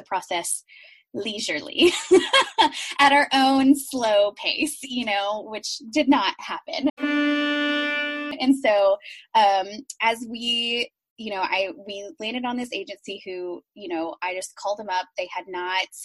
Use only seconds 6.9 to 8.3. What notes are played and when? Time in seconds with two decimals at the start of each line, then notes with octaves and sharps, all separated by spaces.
7.00 D4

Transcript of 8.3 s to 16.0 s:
And so, um, as we you know, I we landed on this agency who, you know, I just called them up. They had not